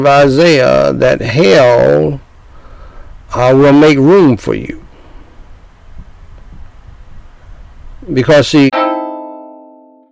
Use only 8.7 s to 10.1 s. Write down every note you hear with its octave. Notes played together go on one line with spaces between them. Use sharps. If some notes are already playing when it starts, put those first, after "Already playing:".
C4 D#4 E4 A4